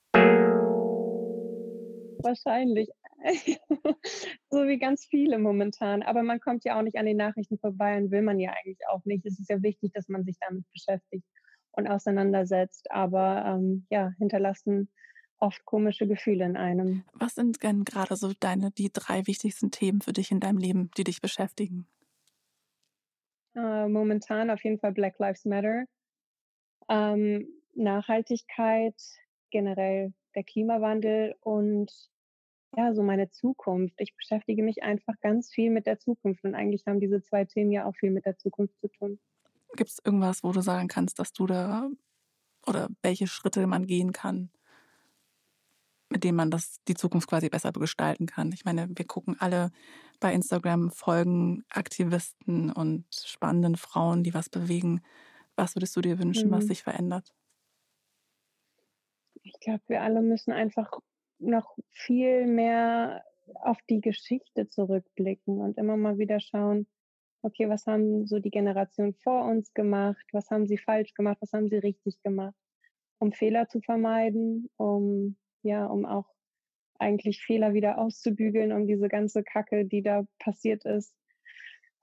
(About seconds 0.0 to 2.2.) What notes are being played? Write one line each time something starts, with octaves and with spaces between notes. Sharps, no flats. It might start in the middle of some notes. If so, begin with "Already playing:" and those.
F#3 A3 A#3 G#4 E5